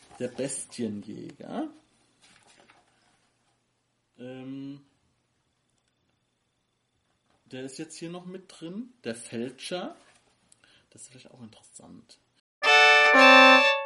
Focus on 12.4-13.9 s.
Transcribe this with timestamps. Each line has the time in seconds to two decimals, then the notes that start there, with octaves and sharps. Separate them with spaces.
12.63 A4 D5 F#5
13.15 C4 C#5 A5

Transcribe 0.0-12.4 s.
der Bestienjäger. Ähm, der ist jetzt hier noch mit drin. Der Fälscher. Das ist vielleicht auch interessant.